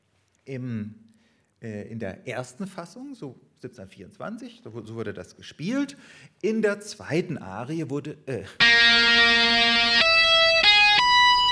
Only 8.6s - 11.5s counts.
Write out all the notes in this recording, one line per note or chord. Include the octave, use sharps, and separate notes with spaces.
A#3
E5
G#4
B5